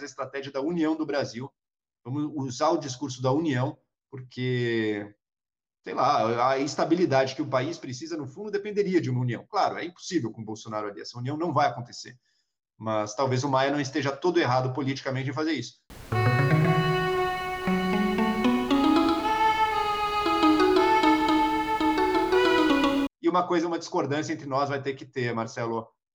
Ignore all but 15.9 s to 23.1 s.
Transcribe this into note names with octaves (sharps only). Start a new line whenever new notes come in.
A2 F#4
B2
C#3
D#3
E3 F#4
F#4
F#3 F#4
G#3
A3 F#4
B3
C#4 G#4
D#4
E4
E4
A4
G#4
E4
D#4
F#4
E4 A4
D#4
D#4 A4
D#4
F#4
E4
F#4 B4
E4
D#4
C#4
C#4